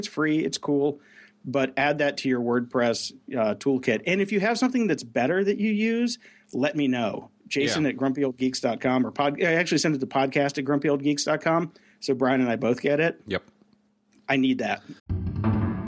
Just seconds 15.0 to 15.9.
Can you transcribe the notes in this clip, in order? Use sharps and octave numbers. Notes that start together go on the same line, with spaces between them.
F#2
G2
G#2
A2
G#2
F#2